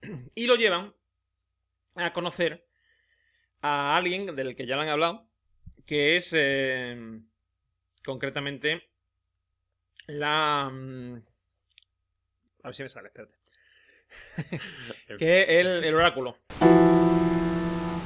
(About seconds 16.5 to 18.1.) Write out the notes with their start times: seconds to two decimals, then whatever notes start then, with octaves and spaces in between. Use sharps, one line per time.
16.61 E3 F3 E4 F#4